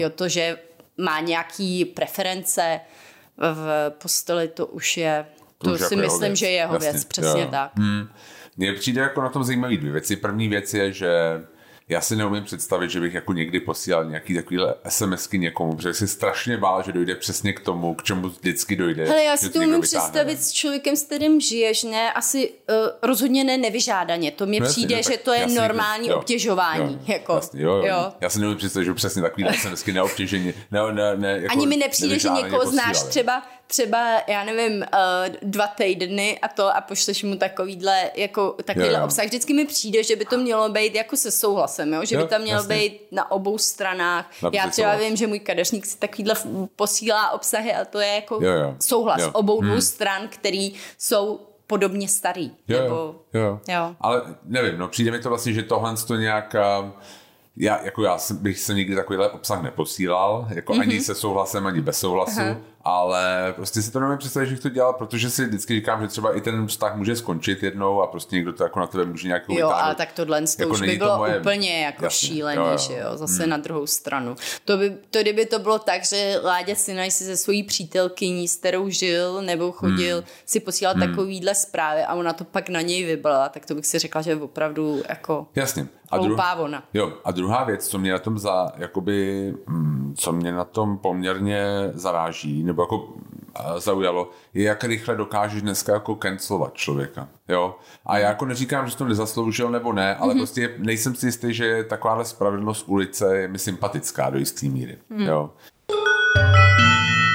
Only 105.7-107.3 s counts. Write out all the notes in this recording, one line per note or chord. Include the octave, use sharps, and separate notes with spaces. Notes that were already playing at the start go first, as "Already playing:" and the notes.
G#4 A4 D#6
F#6
G2 C3 D5
E6 B6 D#7
A2 E3 A#3 F#6 E7 G7
A#6